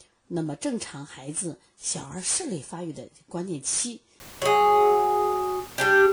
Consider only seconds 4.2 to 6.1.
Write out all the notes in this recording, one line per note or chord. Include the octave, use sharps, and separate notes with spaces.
F#3 G#4
G3 D4 G4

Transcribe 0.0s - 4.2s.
那么正常孩子小儿视力发育的关键期，